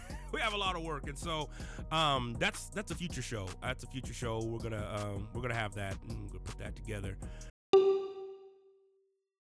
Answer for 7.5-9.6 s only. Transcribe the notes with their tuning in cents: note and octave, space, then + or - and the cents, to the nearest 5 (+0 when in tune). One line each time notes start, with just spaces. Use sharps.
G4 -20